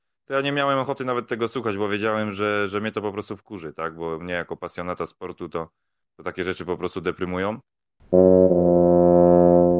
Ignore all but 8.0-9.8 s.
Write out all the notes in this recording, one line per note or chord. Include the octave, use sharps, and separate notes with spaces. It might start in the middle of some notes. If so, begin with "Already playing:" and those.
F#2
F2